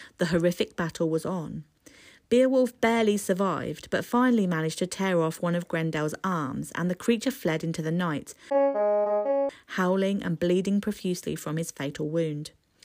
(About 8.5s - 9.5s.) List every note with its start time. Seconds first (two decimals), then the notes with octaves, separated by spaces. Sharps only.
8.51 C#4
8.74 G#3
9.06 G#3
9.25 C#4